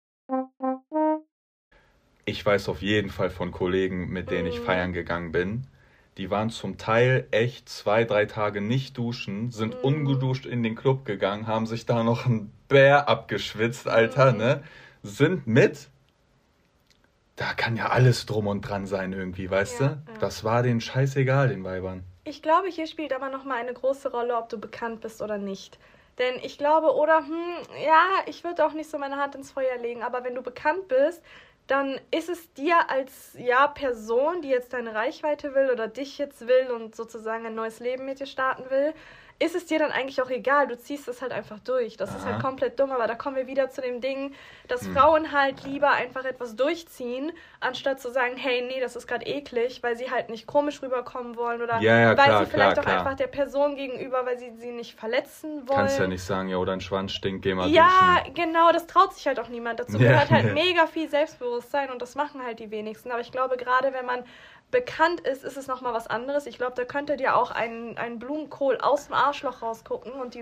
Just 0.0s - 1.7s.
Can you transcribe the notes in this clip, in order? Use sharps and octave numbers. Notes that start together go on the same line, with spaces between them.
C4
C4
D#4